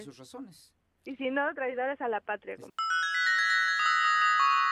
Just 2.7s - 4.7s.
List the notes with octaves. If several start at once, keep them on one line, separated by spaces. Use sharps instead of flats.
E6
F#6
G#6
B6
A#6
G#6
A#6
G#6
D#6
E6
D#6
D#6
C#6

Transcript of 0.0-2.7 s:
sus razones. Y si no, traidores a la patria.